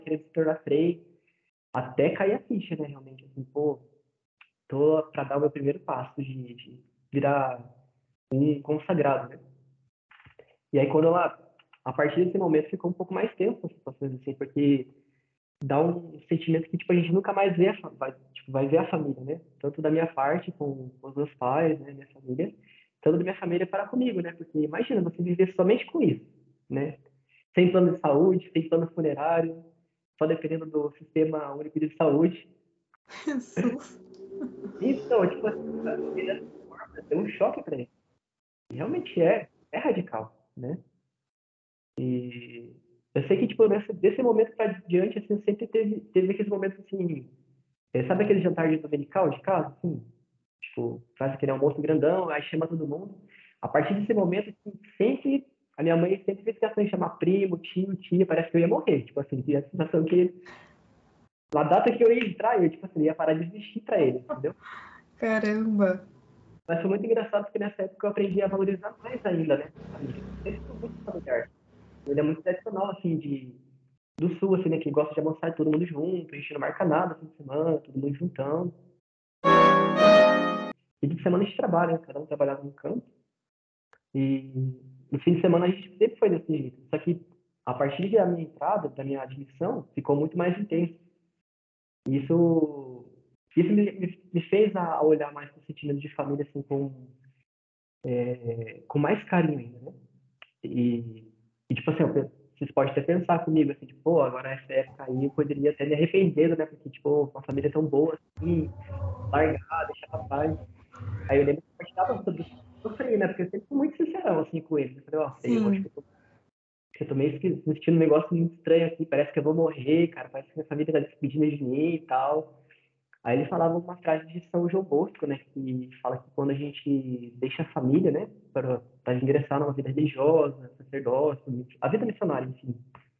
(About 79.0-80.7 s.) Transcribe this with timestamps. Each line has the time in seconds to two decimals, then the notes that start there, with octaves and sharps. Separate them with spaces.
79.44 E3 G3 B3 D4 C#5
79.99 F3 G#3 B3 D4 D#5